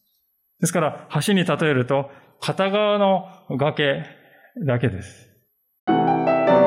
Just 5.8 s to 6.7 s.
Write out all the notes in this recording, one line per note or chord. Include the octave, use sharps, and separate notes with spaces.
C3 E3 A3 F#5
G5
E5
C3 F#3 B3 D5